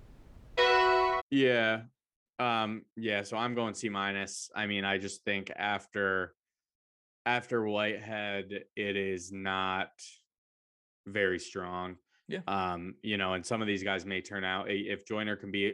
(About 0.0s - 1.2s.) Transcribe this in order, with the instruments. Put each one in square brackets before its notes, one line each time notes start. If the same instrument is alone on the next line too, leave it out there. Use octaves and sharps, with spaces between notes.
[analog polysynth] F#4 E5 [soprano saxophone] B4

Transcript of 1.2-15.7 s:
Yeah. Um, yeah, so I'm going C minus. I mean, I just think after after Whitehead, it is not very strong. Yeah. Um, you know, and some of these guys may turn out if Joyner can be